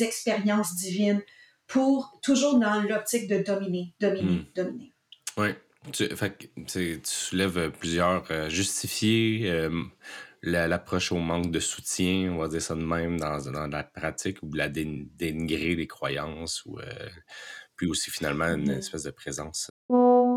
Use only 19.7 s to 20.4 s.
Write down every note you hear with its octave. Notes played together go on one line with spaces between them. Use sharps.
B3